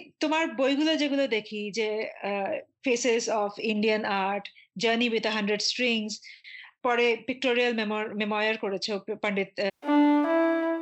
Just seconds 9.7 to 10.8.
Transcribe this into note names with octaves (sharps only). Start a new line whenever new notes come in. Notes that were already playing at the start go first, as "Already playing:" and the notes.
D4
E4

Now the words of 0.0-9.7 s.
তোমার বইগুলো যেগুলো দেখি যে faces of Indian art journey with hundred strings পরে পিক্টোরিয়াল মেমোয়ার করেছ পন্ডিত